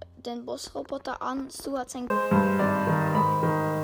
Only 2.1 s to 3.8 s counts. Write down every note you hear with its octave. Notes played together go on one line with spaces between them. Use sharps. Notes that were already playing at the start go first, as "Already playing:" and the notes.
Already playing: G#3 C5
G2
G#1 D5
D#3
G#2 B5
D#3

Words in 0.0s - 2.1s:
den Bossroboter an. Stu hat sein